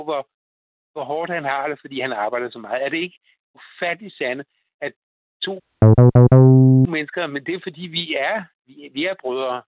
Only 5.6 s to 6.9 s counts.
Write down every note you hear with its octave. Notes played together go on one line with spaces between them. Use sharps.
A2
B2
B2
C3